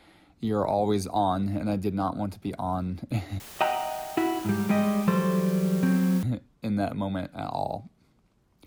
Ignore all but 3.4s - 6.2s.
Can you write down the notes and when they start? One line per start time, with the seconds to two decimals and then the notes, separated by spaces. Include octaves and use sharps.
3.61 D#5 E5 F#5 G5 A#5
4.17 E4 F#4
4.45 G#2 G3
4.69 G3 G#3 G4 D#5
5.07 E3 F#3 G3 A4 C5
5.83 F#3 C4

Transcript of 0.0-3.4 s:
you're always on, and I did not want to be on